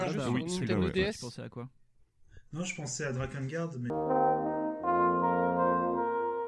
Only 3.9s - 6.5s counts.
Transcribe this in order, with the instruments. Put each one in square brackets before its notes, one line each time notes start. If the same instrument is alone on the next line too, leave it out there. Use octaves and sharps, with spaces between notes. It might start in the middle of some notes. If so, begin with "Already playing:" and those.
Already playing: [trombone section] D#2 D#3 A#3
C4
D#4
F2 F3 A#3 F4
A#4
C5
A#4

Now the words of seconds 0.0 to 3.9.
y a un ah, jeu bah sur Nintendo ouais. DS. Tu pensais à quoi? Non, je pensais à Drakengard, mais.